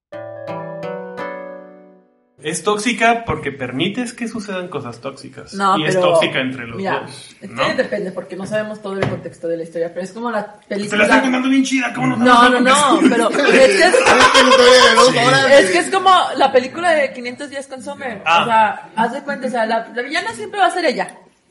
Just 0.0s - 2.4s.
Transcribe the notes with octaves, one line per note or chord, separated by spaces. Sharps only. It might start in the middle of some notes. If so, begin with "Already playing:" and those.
A2 D5
C#5
E3 G3
D5
F#3 B4
B3 D4 A4 C#5